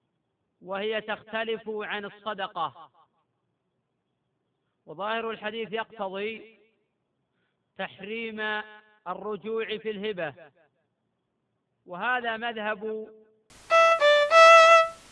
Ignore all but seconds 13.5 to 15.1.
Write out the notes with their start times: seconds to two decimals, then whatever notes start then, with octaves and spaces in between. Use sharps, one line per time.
13.71 E5
14.02 D5
14.32 E5